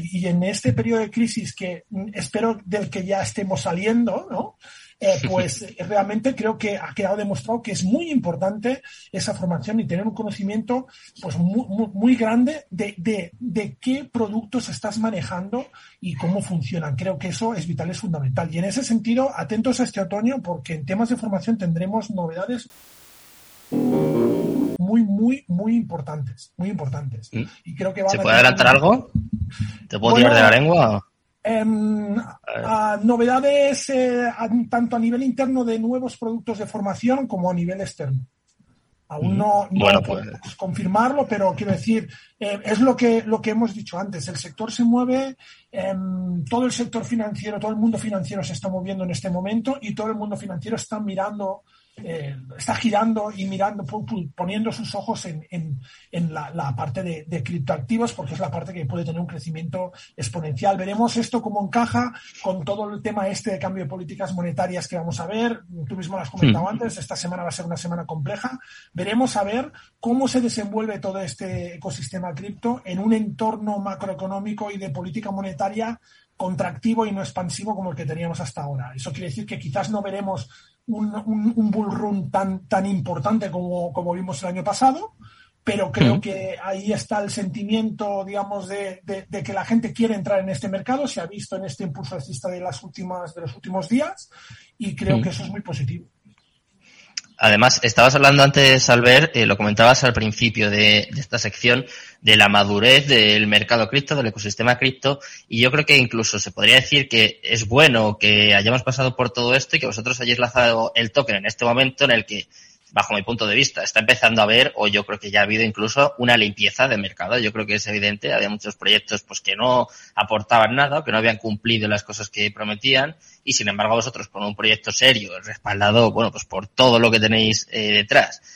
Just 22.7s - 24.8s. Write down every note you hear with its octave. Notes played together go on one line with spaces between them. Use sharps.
E1
D#2
A#2
A#1
G#1
A#1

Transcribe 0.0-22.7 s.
Y en este periodo de crisis que espero del que ya estemos saliendo, ¿no? Eh, pues eh, realmente creo que ha quedado demostrado que es muy importante esa formación y tener un conocimiento pues muy, muy, grande de, de, de, qué productos estás manejando y cómo funcionan. Creo que eso es vital, es fundamental. Y en ese sentido, atentos a este otoño porque en temas de formación tendremos novedades